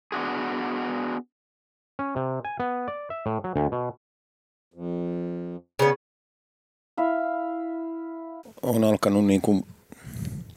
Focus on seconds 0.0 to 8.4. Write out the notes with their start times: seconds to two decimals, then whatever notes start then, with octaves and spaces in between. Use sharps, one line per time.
0.12 B3 D4 F#4 G#4
1.99 C#4
2.16 C3
2.45 G#5
2.60 B3
2.88 D5
3.10 E5
3.26 A2
3.44 F#3
3.56 D2
3.72 B2
4.74 F2
5.79 C#3 B3
6.97 E4 E5 F5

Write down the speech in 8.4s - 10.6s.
olen alkanut niin kuin